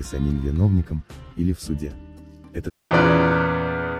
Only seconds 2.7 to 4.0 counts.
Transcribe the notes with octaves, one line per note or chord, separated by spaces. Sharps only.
E2 A#2 B3 C#4 D5 F#6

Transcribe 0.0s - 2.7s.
самим виновником, или в суде. Эта